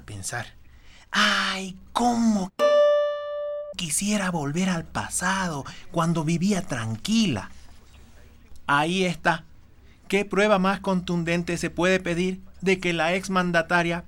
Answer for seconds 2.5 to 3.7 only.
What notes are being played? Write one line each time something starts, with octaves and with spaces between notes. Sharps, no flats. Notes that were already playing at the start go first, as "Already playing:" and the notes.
D5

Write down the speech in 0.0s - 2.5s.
pensar. Ay, cómo